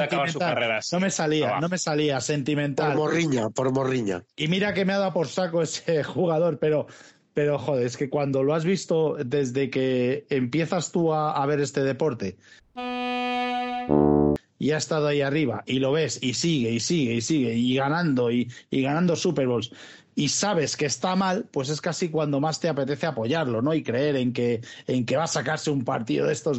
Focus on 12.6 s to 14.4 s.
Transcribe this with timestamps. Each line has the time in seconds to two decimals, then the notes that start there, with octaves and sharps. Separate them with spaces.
12.77 B3
13.89 D2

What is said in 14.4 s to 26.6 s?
y ha estado ahí arriba y lo ves y sigue y sigue y sigue y ganando y, ganando Super Bowls y sabes que está mal, pues es casi cuando más te apetece apoyarlo, ¿no? Y creer en que, en que va a sacarse un partido de estos